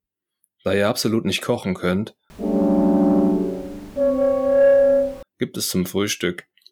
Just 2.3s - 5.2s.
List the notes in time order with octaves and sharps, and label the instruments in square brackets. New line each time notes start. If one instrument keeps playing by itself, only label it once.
[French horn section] F#3 G3 A3 C#4 D4
C4 C#5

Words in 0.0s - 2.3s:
Da ihr absolut nicht kochen könnt,